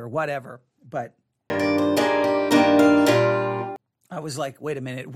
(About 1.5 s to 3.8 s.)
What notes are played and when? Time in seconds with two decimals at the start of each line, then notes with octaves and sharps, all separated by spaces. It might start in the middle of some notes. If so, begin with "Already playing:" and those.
Already playing: G2 D#3 A#3 D4 F4
1.59 D5
1.78 C5
1.96 G2 D#3 A#3 D4 F4 G#4
2.24 G4
2.51 G2 D#3 A#3 D4 F4 A#4
2.79 F5
3.06 A#2 G3 D4 F4